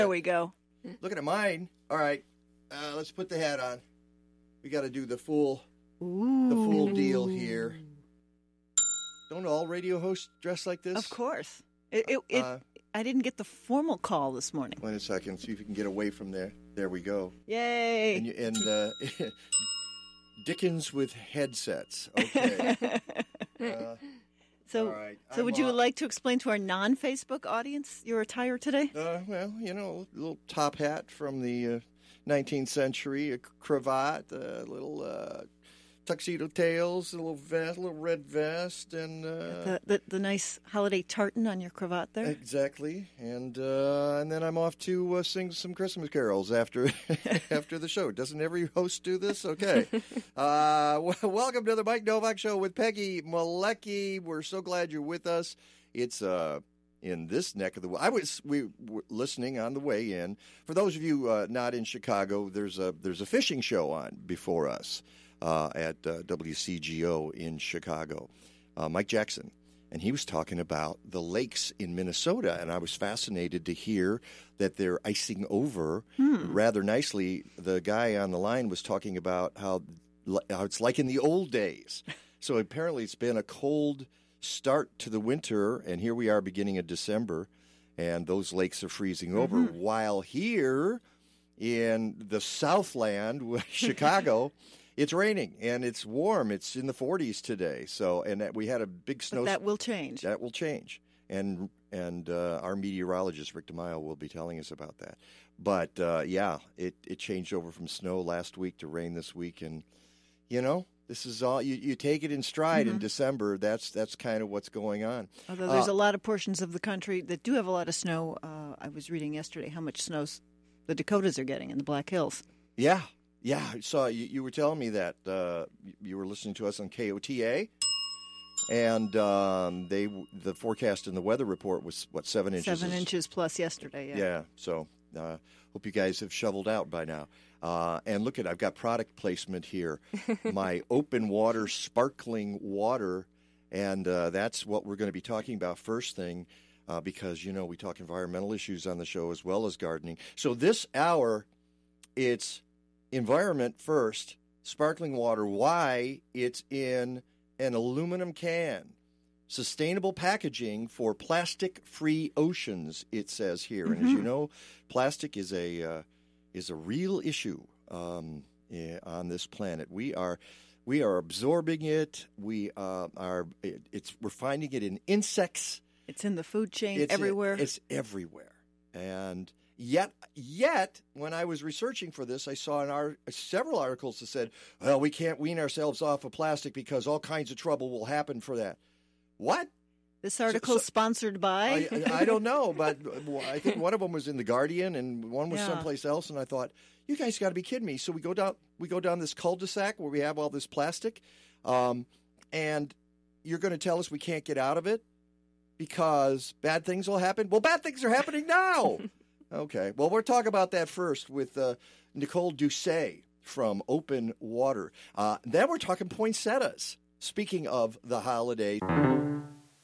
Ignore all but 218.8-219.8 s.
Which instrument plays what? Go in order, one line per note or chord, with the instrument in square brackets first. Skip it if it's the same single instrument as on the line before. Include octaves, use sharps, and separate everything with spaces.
[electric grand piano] F#2
E2
D3
C3
D3